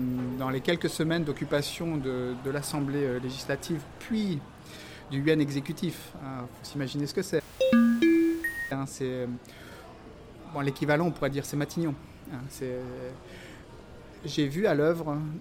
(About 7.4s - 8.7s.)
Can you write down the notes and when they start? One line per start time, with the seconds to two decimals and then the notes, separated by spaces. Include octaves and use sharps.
7.61 C5
7.73 A#3
8.02 E4
8.44 A#6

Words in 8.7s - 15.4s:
Hein, c'est bon, l'équivalent, on pourrait dire, c'est Matignon. Hein, j'ai vu à l'œuvre